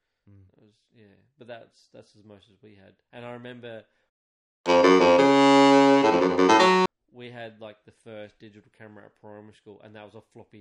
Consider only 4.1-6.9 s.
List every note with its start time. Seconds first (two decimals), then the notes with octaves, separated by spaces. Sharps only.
4.67 F2
4.83 F#2
5.00 F2
5.18 C#3
6.03 A2
6.12 F2
6.20 F#2
6.29 F2
6.38 F#2
6.49 A2
6.60 F#3